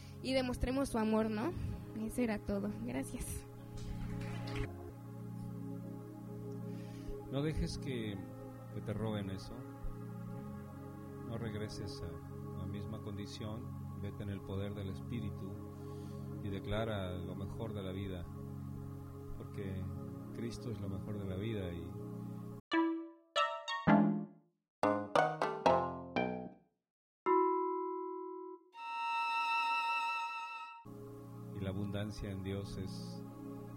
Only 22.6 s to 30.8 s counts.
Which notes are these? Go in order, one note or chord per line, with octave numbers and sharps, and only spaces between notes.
E4 D5
D5 E5 A#5
A#5 C#6
E3 G#3 A3 C#4 D4 F4
G#2 D4
D#3 D5 F#5
G3 A3
F2 C3 E5 G#5 A#5
B1 G5
E4 F#4 B5 C6 E6 C7
A#5 E6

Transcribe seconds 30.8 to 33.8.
y la abundancia en Dios es